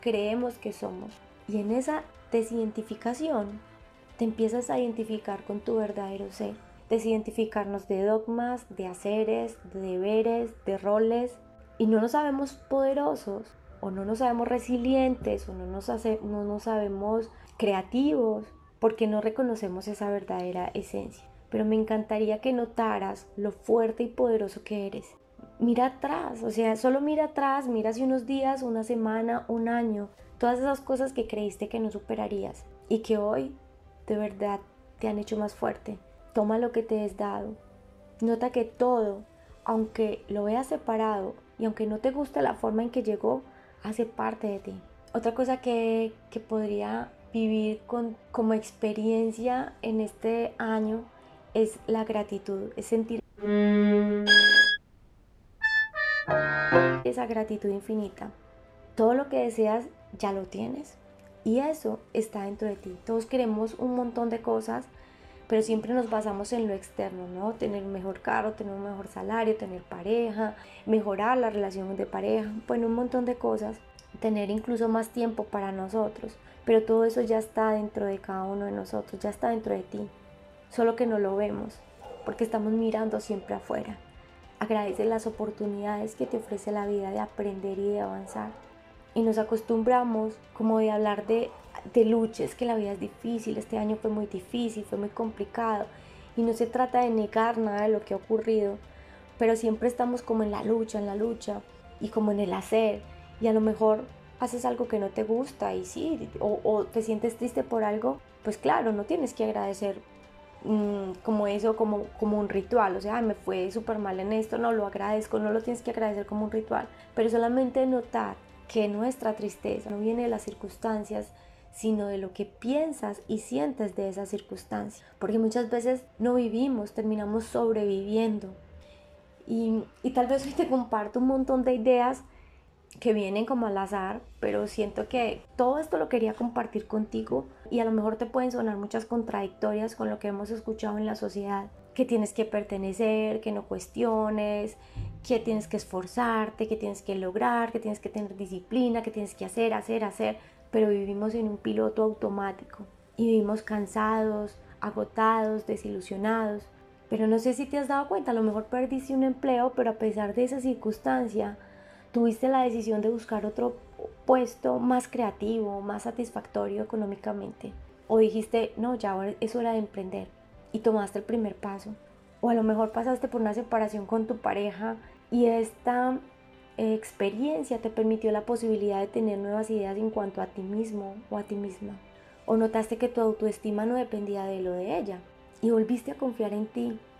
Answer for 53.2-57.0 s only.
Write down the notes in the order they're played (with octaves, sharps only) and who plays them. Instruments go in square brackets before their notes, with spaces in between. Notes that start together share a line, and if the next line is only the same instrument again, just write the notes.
[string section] G#3
G#6
[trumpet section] A5
D5 D#5
[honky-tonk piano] D2 D#5 [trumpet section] D#4 A#4 G#5
[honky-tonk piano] C3 F4 C5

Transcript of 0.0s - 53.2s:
creemos que somos. Y en esa desidentificación te empiezas a identificar con tu verdadero ser. Desidentificarnos de dogmas, de haceres, de deberes, de roles. Y no nos sabemos poderosos, o no nos sabemos resilientes, o no nos, hace, no nos sabemos creativos, porque no reconocemos esa verdadera esencia. Pero me encantaría que notaras lo fuerte y poderoso que eres. Mira atrás, o sea, solo mira atrás, mira hace unos días, una semana, un año, todas esas cosas que creíste que no superarías y que hoy de verdad te han hecho más fuerte. Toma lo que te has dado. Nota que todo, aunque lo veas separado y aunque no te guste la forma en que llegó, hace parte de ti. Otra cosa que, que podría vivir con, como experiencia en este año es la gratitud, es sentir